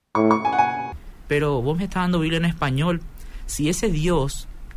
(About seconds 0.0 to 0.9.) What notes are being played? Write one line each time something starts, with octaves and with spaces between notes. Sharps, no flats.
A2 C#6
C#6
G#5
F#5
G#5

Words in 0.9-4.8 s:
pero vos me estás dando Biblia en español, si ese Dios